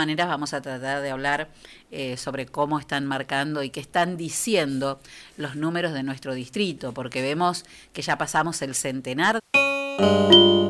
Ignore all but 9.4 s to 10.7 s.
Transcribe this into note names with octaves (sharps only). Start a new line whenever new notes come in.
C#4 D#7
G2 G#3
F4 G7